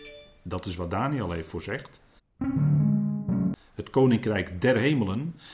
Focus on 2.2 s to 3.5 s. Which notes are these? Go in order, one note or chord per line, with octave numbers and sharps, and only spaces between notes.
C4 C#4
D3 F#3 G#3 A3
G#3
F#3 A3 C#4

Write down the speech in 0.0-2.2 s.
Dat is wat Daniel heeft voorzegd.